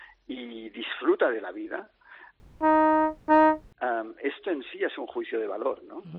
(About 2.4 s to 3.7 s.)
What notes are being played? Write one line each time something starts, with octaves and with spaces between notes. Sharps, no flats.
D#4
D#4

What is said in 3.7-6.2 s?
esto en sí es un juicio de valor, ¿no?